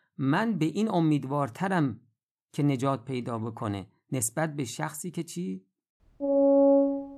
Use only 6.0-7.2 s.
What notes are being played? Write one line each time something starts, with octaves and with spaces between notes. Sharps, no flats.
C#4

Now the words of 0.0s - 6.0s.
من به این امیدوارترم که نجات پیدا بکنه نسبت به شخصی که چی؟